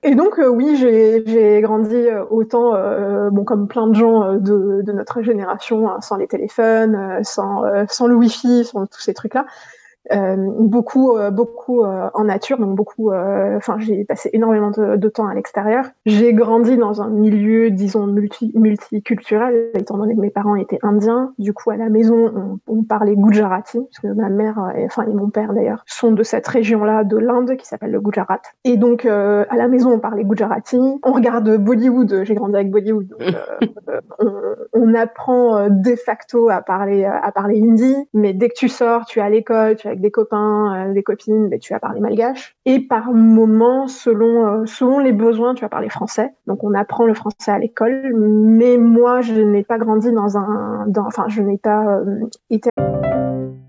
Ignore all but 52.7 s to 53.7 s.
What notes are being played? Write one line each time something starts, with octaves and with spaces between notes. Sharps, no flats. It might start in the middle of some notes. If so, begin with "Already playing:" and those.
D2 C3 G3 C4 D5 F5
D5
E5
C3 G3 C4 D5 F5